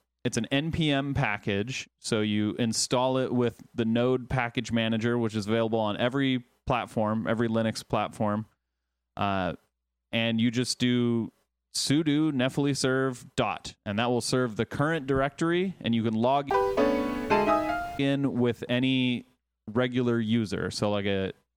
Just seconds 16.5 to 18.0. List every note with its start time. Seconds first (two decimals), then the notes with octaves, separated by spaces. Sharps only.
16.51 G4 B4
16.77 A3 B3 C#4 D4 C#5
17.30 D2 G#3 G#4 A5 D#7
17.46 D#4 E5 G#5 D#6
17.69 F5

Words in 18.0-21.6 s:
in with any regular user so like a